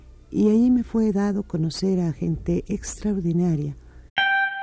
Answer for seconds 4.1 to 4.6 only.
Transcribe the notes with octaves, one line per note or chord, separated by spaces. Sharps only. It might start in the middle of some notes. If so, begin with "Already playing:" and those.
G5